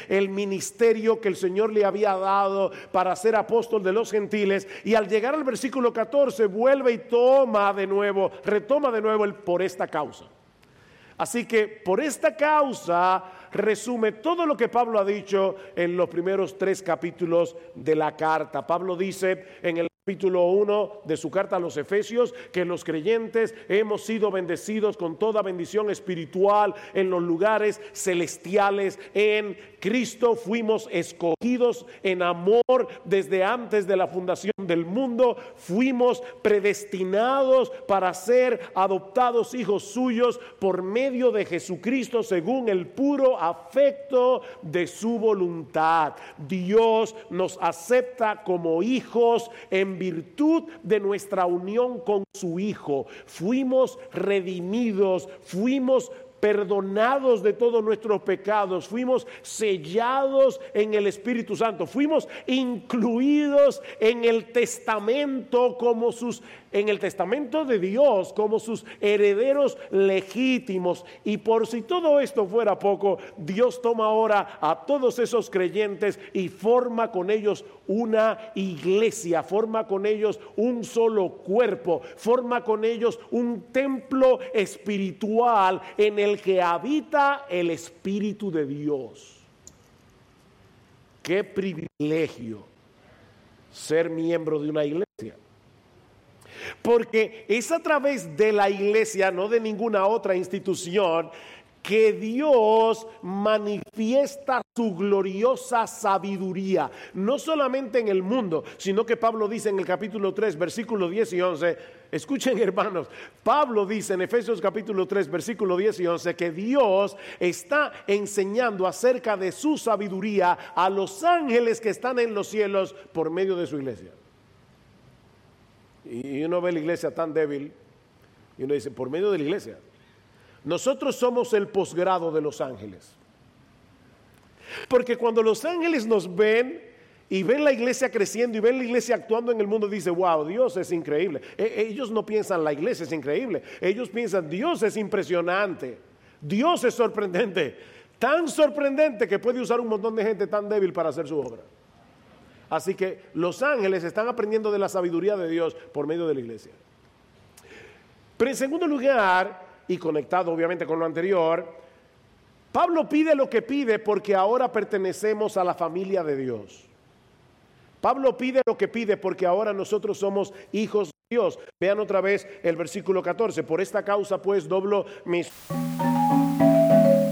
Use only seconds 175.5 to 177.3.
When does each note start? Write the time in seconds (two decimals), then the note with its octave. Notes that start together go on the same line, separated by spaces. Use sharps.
175.70 E3 B3
175.99 E3 B3 A#5
176.15 G#5
176.30 E3 A#3 C#4
176.60 E3 A#3 C#4 E5
176.75 E5
176.90 E3 G#3 B3 E5
177.05 C#5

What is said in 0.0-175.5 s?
el ministerio que el Señor le había dado para ser apóstol de los gentiles, y al llegar al versículo 14 vuelve y toma de nuevo, retoma de nuevo el por esta causa. Así que por esta causa resume todo lo que Pablo ha dicho en los primeros tres capítulos de la carta. Pablo dice en el capítulo 1 de su carta a los Efesios, que los creyentes hemos sido bendecidos con toda bendición espiritual en los lugares celestiales. En Cristo fuimos escogidos en amor desde antes de la fundación del mundo. Fuimos predestinados para ser adoptados hijos suyos por medio de Jesucristo según el puro afecto de su voluntad. Dios nos acepta como hijos en virtud de nuestra unión con su Hijo. Fuimos redimidos, fuimos perdonados de todos nuestros pecados, fuimos sellados en el Espíritu Santo, fuimos incluidos en el testamento como sus en el testamento de Dios como sus herederos legítimos. Y por si todo esto fuera poco, Dios toma ahora a todos esos creyentes y forma con ellos una iglesia, forma con ellos un solo cuerpo, forma con ellos un templo espiritual en el que habita el Espíritu de Dios. Qué privilegio ser miembro de una iglesia. Porque es a través de la iglesia, no de ninguna otra institución, que Dios manifiesta su gloriosa sabiduría, no solamente en el mundo, sino que Pablo dice en el capítulo 3, versículo 10 y 11, escuchen hermanos, Pablo dice en Efesios capítulo 3, versículo 10 y 11, que Dios está enseñando acerca de su sabiduría a los ángeles que están en los cielos por medio de su iglesia. Y uno ve la iglesia tan débil y uno dice, por medio de la iglesia. Nosotros somos el posgrado de los ángeles. Porque cuando los ángeles nos ven y ven la iglesia creciendo y ven la iglesia actuando en el mundo, dice, wow, Dios es increíble. E, ellos no piensan la iglesia es increíble, ellos piensan Dios es impresionante, Dios es sorprendente, tan sorprendente que puede usar un montón de gente tan débil para hacer su obra. Así que los ángeles están aprendiendo de la sabiduría de Dios por medio de la iglesia. Pero en segundo lugar, y conectado obviamente con lo anterior, Pablo pide lo que pide porque ahora pertenecemos a la familia de Dios. Pablo pide lo que pide porque ahora nosotros somos hijos Dios. Vean otra vez el versículo 14. Por esta causa pues doblo mis